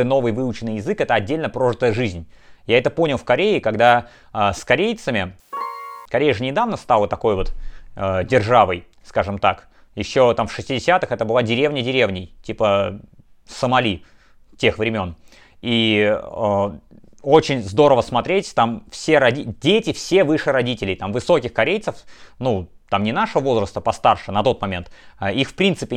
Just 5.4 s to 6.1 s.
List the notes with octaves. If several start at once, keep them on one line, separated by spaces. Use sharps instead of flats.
A#4 C#5 C6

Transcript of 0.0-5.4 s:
новый выученный язык это отдельно прожитая жизнь. Я это понял в Корее, когда э, с корейцами,